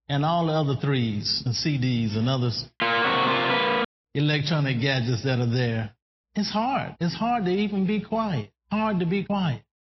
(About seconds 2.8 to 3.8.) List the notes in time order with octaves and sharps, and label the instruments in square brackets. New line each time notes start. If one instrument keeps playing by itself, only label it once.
[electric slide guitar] A#3 F4
C3 F#4
A#3 F4
A#3 B4